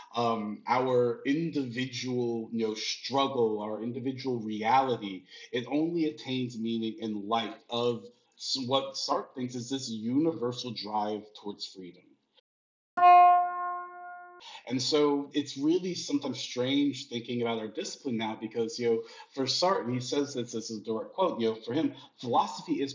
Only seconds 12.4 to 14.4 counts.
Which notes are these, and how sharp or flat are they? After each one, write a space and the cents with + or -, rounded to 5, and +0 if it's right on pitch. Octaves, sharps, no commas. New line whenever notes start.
F4 +30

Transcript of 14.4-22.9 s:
And so it's really sometimes strange thinking about our discipline now because, you know, for Sartre, he says this as a direct quote, you know, for him, philosophy is